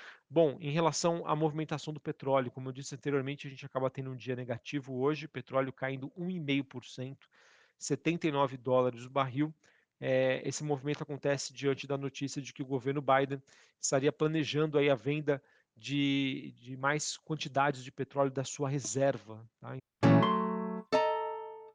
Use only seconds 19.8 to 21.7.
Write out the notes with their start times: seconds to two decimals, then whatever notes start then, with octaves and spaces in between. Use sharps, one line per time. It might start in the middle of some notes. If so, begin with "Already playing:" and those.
20.03 A#2 E3 F#3 A3 C#4
20.23 C6
20.92 A4 D#5 A#5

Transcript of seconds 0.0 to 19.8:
Bom, em relação à movimentação do petróleo, como eu disse anteriormente, a gente acaba tendo um dia negativo hoje, petróleo caindo 1,5%, 79 dólares o barril. É, esse movimento acontece diante da notícia de que o governo Biden estaria planejando aí a venda de, de mais quantidades de petróleo da sua reserva, tá?